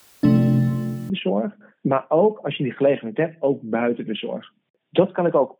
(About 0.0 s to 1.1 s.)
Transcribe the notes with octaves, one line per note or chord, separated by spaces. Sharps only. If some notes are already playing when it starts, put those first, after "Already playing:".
C3 F3 A3 D4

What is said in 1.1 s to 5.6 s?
de zorg, maar ook als je die gelegenheid hebt, ook buiten de zorg. Dat kan ik ook